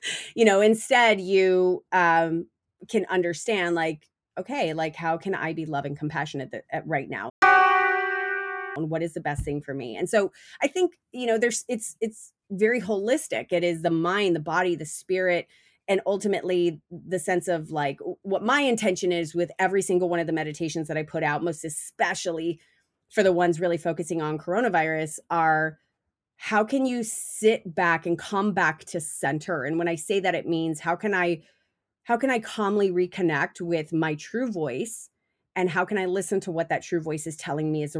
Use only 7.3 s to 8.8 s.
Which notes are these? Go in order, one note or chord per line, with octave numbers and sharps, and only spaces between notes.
F#4 G4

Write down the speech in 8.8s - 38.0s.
And what is the best thing for me? And so i think you know there's it's it's very holistic. It is the mind, the body, the spirit, and ultimately the sense of like what my intention is with every single one of the meditations that I put out, most especially for the ones really focusing on coronavirus, are how can you sit back and come back to center? And when I say that, it means how can I how can I calmly reconnect with my true voice? And how can I listen to what that true voice is telling me is the